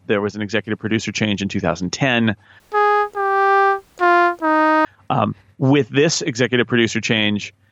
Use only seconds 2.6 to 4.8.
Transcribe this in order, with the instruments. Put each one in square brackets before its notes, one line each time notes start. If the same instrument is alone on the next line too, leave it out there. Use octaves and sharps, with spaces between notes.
[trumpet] G#4
G4
F4
D#4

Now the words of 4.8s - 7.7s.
Um, with this executive producer change,